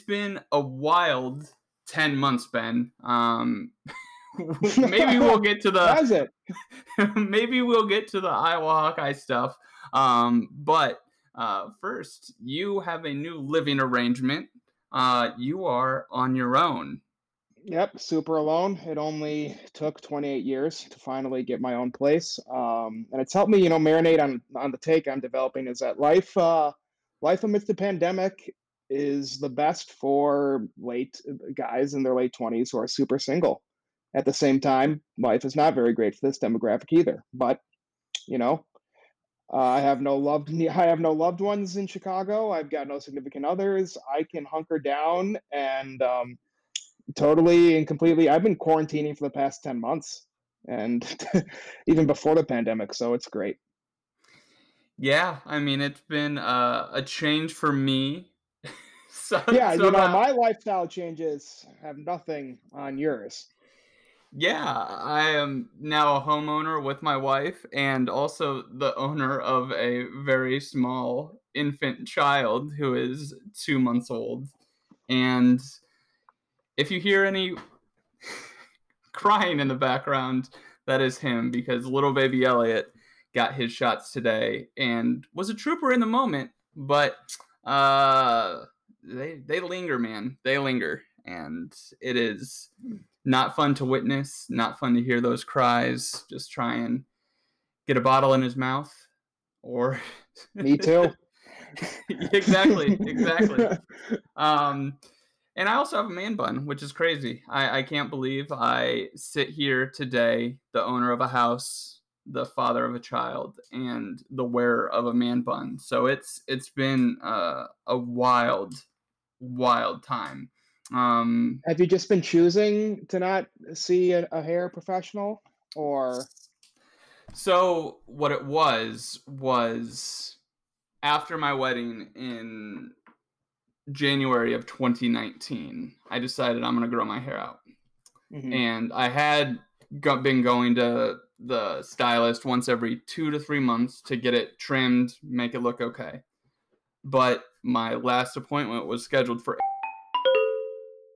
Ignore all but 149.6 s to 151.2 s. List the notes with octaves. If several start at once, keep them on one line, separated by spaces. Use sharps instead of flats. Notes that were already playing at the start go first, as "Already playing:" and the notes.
Already playing: G5
A5
B5
C5
A4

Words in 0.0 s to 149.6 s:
been a wild 10 months, Ben. Um, maybe we'll get to the maybe we'll get to the Iowa Hawkeye stuff. Um, but uh, first, you have a new living arrangement. Uh, you are on your own. Yep, super alone. It only took 28 years to finally get my own place, um, and it's helped me, you know, marinate on on the take I'm developing. Is that life, uh, life amidst the pandemic, is the best for late guys in their late 20s who are super single. At the same time, life is not very great for this demographic either. But you know, uh, I have no loved I have no loved ones in Chicago. I've got no significant others. I can hunker down and um, totally and completely. I've been quarantining for the past ten months, and even before the pandemic. So it's great. Yeah, I mean, it's been uh, a change for me. so, Yeah, you know, my lifestyle changes have nothing on yours. Yeah, I am now a homeowner with my wife and also the owner of a very small infant child who is two months old. And if you hear any crying in the background, that is him because little baby Elliot got his shots today and was a trooper in the moment, but uh, they they linger, man. They linger, and it is not fun to witness, not fun to hear those cries. Just try and get a bottle in his mouth, or Me too. exactly, exactly. Um, and I also have a man bun, which is crazy. I, I can't believe I sit here today, the owner of a house, the father of a child, and the wearer of a man bun. So it's it's been uh, a wild, wild time. Um, Have you just been choosing to not see a, a hair professional, or So what it was was after my wedding in January of 2019, I decided I'm gonna grow my hair out, Mhm. and I had got, been going to the stylist once every two to three months to get it trimmed, make it look okay. But my last appointment was scheduled for